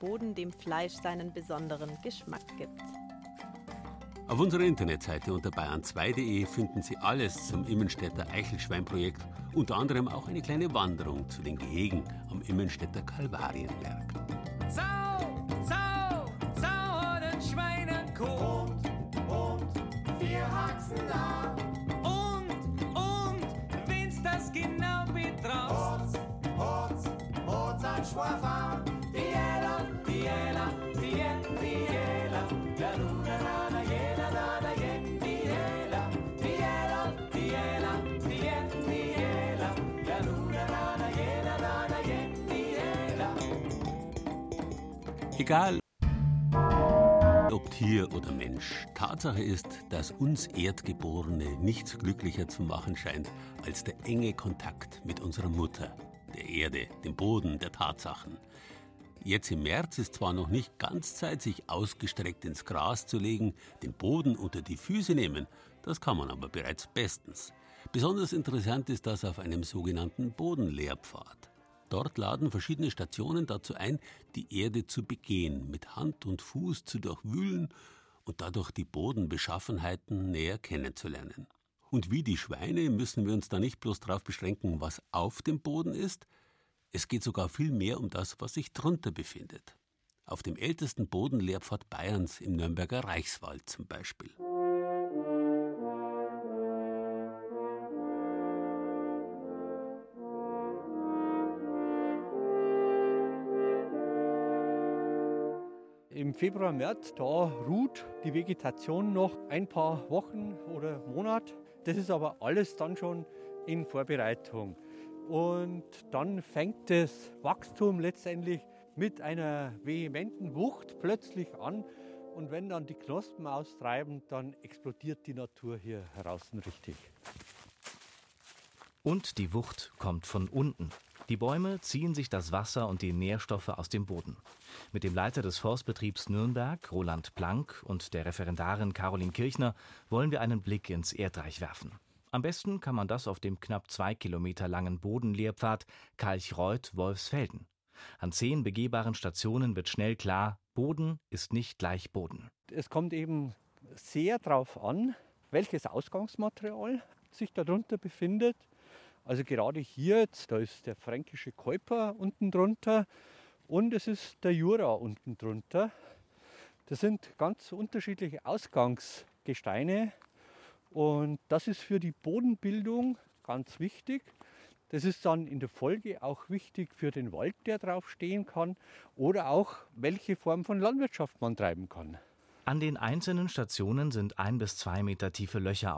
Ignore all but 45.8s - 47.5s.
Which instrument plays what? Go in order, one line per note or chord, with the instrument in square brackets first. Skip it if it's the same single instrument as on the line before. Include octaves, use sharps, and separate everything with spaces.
[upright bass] D3 A3
[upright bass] F#1 [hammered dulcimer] A#2 G3 E4
[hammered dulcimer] D#3 F5 [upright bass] F3 D4
[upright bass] A3
[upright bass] F2 [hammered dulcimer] G#3 D#4